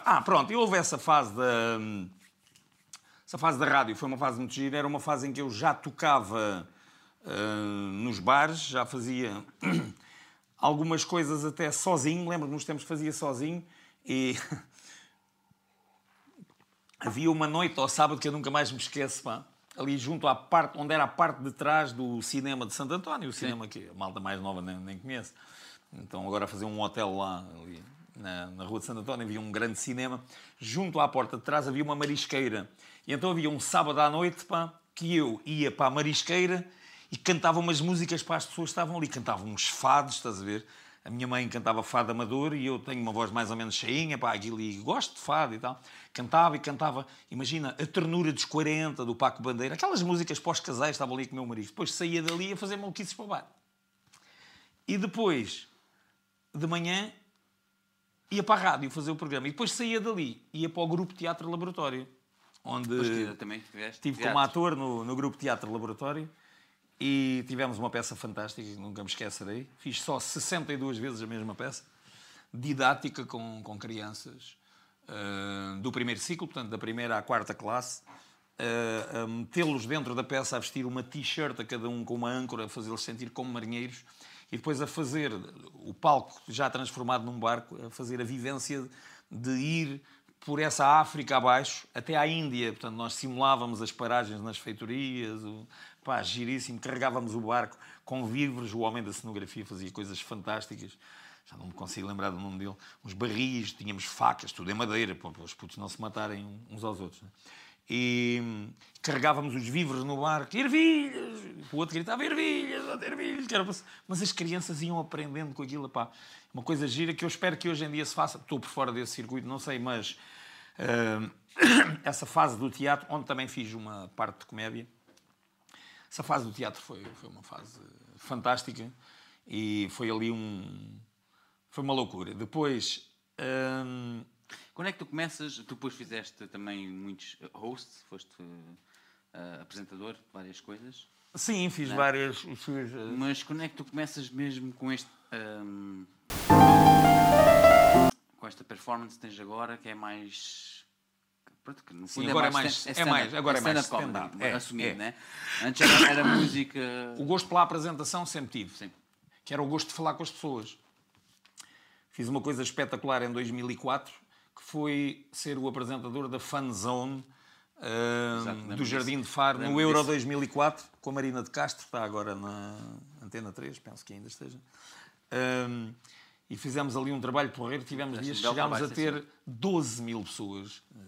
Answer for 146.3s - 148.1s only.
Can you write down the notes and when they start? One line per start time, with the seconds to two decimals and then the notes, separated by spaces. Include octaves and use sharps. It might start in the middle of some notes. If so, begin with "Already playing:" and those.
146.50 G2 D#3 G#3 C4 A5
146.61 G5
146.68 G#5
146.86 G5
147.04 F5
147.32 D5
147.38 D#5
147.47 E5
147.64 E5
147.71 F5
147.94 C3 F3